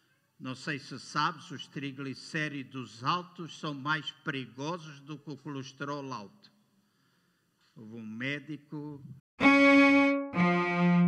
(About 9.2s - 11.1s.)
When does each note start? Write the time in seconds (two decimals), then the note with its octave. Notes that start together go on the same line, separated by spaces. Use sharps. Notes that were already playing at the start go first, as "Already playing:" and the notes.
9.42 C#4
10.36 F3